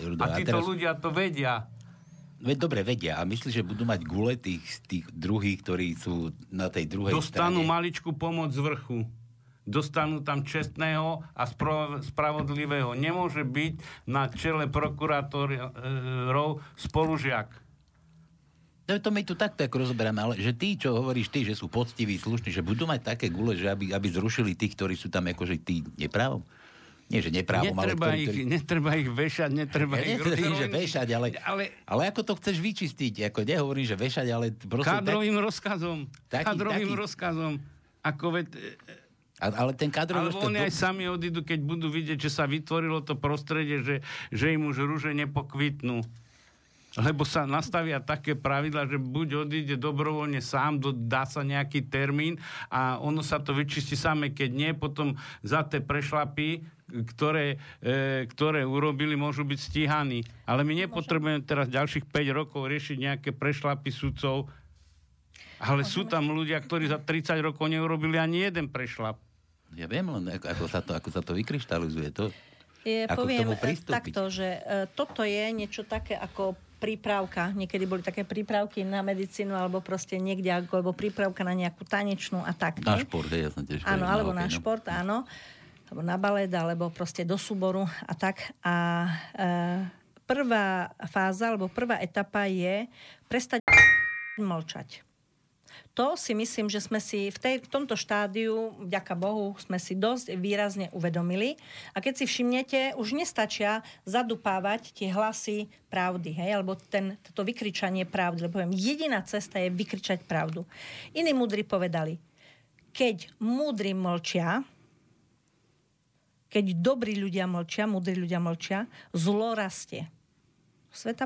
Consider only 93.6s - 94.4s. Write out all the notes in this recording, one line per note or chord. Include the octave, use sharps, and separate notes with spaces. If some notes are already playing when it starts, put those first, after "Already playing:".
A#6 C7 D7